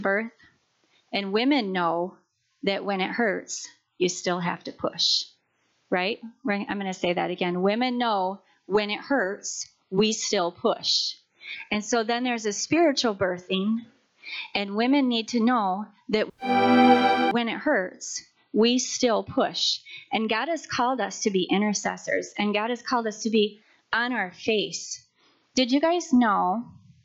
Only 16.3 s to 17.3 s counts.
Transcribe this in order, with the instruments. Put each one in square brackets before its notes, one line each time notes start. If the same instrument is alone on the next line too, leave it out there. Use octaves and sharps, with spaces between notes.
[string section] A2 G3 B3 E4 G5